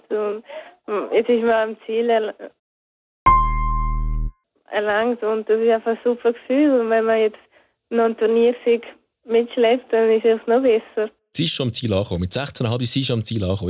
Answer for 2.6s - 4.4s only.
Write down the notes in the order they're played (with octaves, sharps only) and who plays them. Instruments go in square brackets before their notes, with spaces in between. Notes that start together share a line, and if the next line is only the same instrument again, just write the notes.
[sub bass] D#1 [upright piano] C6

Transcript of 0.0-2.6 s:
Und jetzt ist man am Ziel